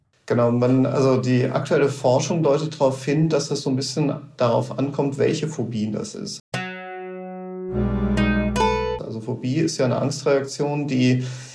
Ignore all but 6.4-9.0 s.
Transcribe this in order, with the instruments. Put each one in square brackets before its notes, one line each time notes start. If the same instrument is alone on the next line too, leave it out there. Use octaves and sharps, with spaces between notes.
[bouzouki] F#3
[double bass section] B1 G3 G#3
[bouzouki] D#4
A4 B4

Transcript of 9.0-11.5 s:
Also Phobie ist ja eine Angstreaktion, die